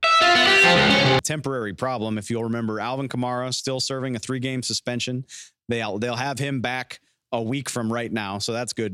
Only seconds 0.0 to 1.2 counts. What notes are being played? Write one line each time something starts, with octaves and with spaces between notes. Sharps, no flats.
E5
F4
B3
G4
F3
C#2
C#4
C3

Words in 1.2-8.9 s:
temporary problem. If you'll remember, Alvin Kamara still serving a three game suspension. They'll they'll have him back a week from right now, so that's good